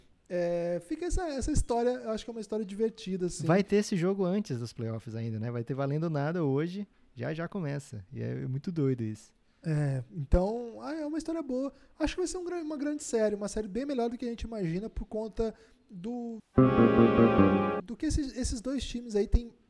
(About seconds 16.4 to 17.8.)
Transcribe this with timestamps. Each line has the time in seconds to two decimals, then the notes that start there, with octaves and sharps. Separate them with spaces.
16.57 C3 F3 G#3 C#4 G4
16.78 A#2
16.98 A#2
17.18 A#2
17.38 G2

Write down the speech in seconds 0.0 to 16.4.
É, fica essa, essa história, eu acho que é uma história divertida. Assim. Vai ter esse jogo antes dos playoffs ainda, né? Vai ter valendo nada hoje, já já começa. E é muito doido isso. É, então, ah, é uma história boa. Acho que vai ser um uma grande série, uma série bem melhor do que a gente imagina por conta do,